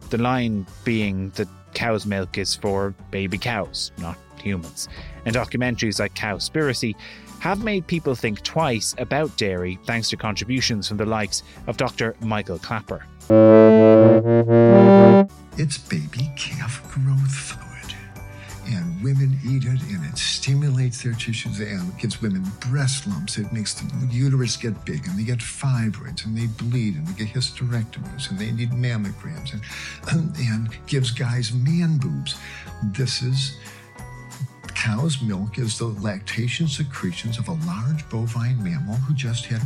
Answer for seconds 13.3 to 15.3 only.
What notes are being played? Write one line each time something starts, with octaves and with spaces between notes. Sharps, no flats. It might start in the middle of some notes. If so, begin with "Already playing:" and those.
Already playing: A2
A3
A2
A#2
A#2
A#2
G3
A#2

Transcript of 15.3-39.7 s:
It's baby calf growth and women eat it and it stimulates their tissues and gives women breast lumps. It makes the uterus get big and they get fibroids and they bleed and they get hysterectomies and they need mammograms and, and gives guys man boobs. This is cow's milk is the lactation secretions of a large bovine mammal who just had a